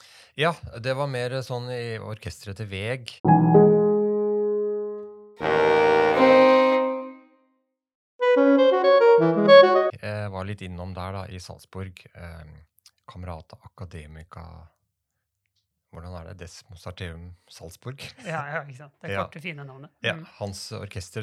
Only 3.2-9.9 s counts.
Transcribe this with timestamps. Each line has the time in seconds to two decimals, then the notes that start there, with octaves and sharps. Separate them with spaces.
3.25 B1 E3 G#5
3.54 G#3
5.40 A1 D#2 A#4
6.16 C4 D#4
8.21 B4
8.36 C#4
8.58 C5
8.72 F#4
8.84 C#5
9.00 A#4
9.20 E3
9.37 G#3
9.48 C#5
9.63 F#4
9.75 D#5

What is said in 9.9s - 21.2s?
Eh, var litt innom der, da, i Salzburg. Eh, Kamerata Akademika Hvordan er det? Desmosarteum Salzburg? Ja, ja ikke sant? Det Ja. korte, fine navnet. Ja, Mm. hans orkester.